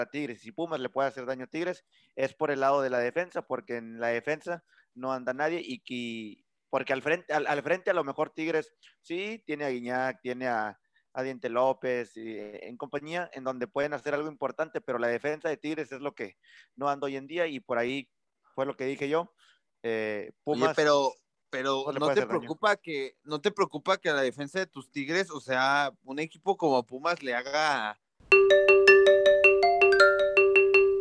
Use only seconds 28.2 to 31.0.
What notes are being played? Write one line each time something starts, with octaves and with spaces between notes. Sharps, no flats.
G4
D5
G4
G4 A6
D5
D5
G4
F5
G4
G6
D5 F6
D5
G4
G4
G4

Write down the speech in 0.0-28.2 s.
a Tigres, si Pumas le puede hacer daño a Tigres, es por el lado de la defensa, porque en la defensa no anda nadie y que, porque al frente, al, al frente a lo mejor Tigres, sí, tiene a Guiñac, tiene a, a Diente López, y, eh, en compañía, en donde pueden hacer algo importante, pero la defensa de Tigres es lo que no anda hoy en día y por ahí fue lo que dije yo. Eh, Pumas, Oye, pero, pero no te daño. preocupa que, no te preocupa que a la defensa de tus Tigres, o sea, un equipo como Pumas le haga